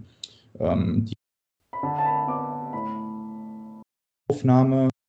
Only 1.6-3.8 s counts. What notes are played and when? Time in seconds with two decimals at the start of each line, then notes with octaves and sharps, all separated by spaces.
1.73 B5
1.83 D3 A5
1.98 A5
2.06 B5
2.27 B3 D6
2.73 A2 B5